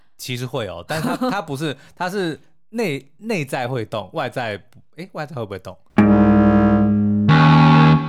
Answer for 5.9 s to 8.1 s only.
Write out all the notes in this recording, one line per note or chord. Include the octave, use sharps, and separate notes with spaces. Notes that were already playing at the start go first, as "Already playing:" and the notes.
C2 G#2
D#2 C#4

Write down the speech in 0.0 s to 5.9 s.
其实会哦，但它它不是，它是内内在会动，外在不，哎、欸，外在会不会动？